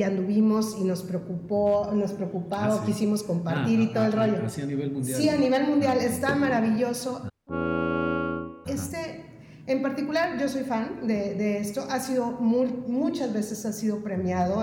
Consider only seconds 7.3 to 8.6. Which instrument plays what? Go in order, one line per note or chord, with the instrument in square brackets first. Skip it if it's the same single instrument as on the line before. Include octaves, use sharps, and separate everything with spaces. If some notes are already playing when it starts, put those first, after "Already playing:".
[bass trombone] E2 [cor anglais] C#4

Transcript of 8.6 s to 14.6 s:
Este, en particular, yo soy fan de, de esto, ha sido muchas veces ha sido premiado,